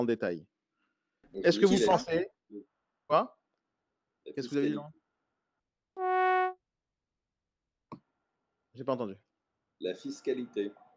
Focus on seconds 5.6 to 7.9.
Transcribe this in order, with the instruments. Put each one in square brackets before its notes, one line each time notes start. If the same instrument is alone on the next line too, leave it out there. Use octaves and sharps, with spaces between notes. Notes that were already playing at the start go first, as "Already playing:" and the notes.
[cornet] F#4